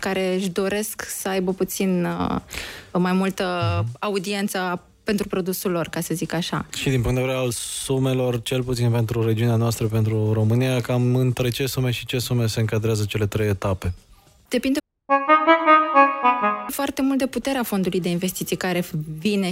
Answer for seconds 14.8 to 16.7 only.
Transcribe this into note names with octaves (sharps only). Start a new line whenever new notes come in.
C#4
D#4
E4
D#4
C#4
B3
G#3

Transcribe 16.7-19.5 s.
foarte mult de puterea fondului de investiții care vine